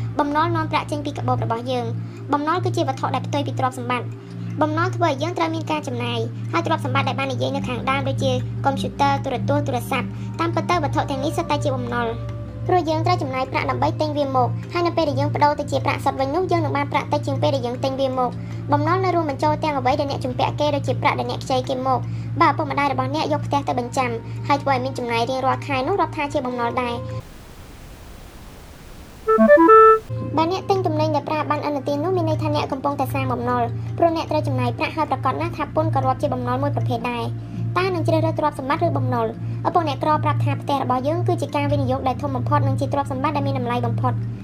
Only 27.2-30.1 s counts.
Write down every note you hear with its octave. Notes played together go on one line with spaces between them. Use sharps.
A4
A3
D5
E4
A4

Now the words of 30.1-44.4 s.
បើអ្នកទិញទំនិញដែលប្រើបានអនុទាននោះមានន័យថាអ្នកកំពុងតែសាងបំណុលព្រោះអ្នកត្រូវចំណាយប្រាក់ហើយប្រកាសណាស់ថាពន្ធក៏រាប់ជាបំណុលមួយប្រភេទដែរតើនឹងជ្រើសរើសទ្រព្យសម្បត្តិឬបំណុលឪពុកអ្នកក្រប្រាប់ថាផ្ទះរបស់យើងគឺជាការវិនិយោគដែលធំបំផុតនិងជាទ្រព្យសម្បត្តិដែលមានតម្លៃបំផុត